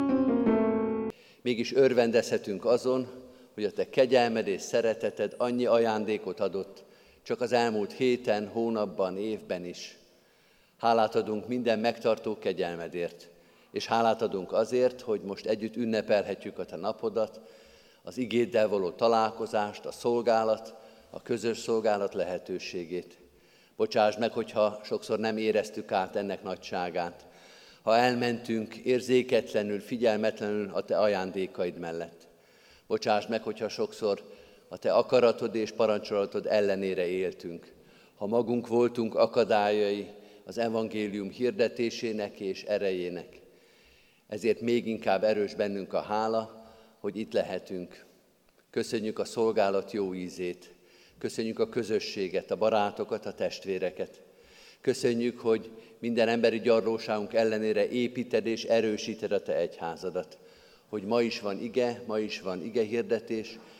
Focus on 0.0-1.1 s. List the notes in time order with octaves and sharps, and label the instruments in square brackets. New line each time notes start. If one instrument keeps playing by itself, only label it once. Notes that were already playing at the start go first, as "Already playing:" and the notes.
Already playing: [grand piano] C#4
C4
A#3
A3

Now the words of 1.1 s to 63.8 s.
mégis örvendezhetünk azon, hogy a te kegyelmed és szereteted annyi ajándékot adott, csak az elmúlt héten, hónapban, évben is. Hálát adunk minden megtartó kegyelmedért, és hálát adunk azért, hogy most együtt ünnepelhetjük a te napodat, az igéddel való találkozást, a szolgálat, a közös szolgálat lehetőségét. Bocsáss meg, hogyha sokszor nem éreztük át ennek nagyságát, ha elmentünk érzéketlenül, figyelmetlenül a te ajándékaid mellett. Bocsáss meg, hogyha sokszor a te akaratod és parancsolatod ellenére éltünk, ha magunk voltunk akadályai, az evangélium hirdetésének és erejének. Ezért még inkább erős bennünk a hála, hogy itt lehetünk. Köszönjük a szolgálat jó ízét, köszönjük a közösséget, a barátokat, a testvéreket. Köszönjük, hogy minden emberi gyarlóságunk ellenére építed és erősíted a te egyházadat. Hogy ma is van ige, ma is van ige hirdetés,